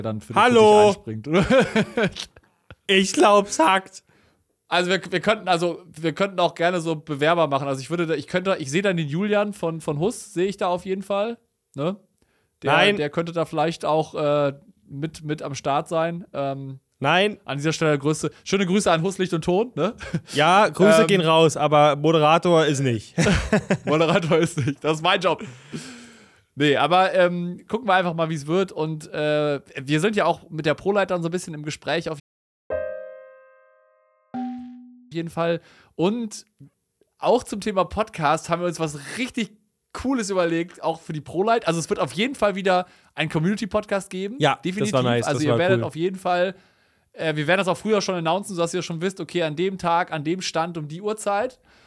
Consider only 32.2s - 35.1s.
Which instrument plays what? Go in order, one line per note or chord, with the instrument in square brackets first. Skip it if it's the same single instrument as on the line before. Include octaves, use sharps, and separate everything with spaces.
[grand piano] C5 D5 D#5
[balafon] B3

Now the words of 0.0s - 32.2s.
dann für, Hallo! für dich einspringt. Ich glaub's hackt. Also wir, wir könnten also wir könnten auch gerne so Bewerber machen. Also ich würde da, ich könnte ich sehe dann den Julian von von Huss sehe ich da auf jeden Fall, ne? Der, Nein. der könnte da vielleicht auch äh, mit mit am Start sein. Ähm, Nein, an dieser Stelle Grüße, schöne Grüße an Huss Licht und Ton, ne? ja, Grüße Ähm. gehen raus, aber Moderator ist nicht. Moderator ist nicht, das ist mein Job. Nee, aber ähm, gucken wir einfach mal, wie es wird. Und äh, wir sind ja auch mit der Proleitern so ein bisschen im Gespräch auf